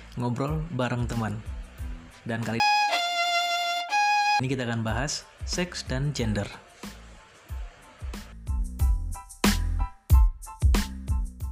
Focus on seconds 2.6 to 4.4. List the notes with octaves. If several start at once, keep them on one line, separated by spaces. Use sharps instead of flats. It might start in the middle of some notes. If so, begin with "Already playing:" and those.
Already playing: G#5
F5
G#5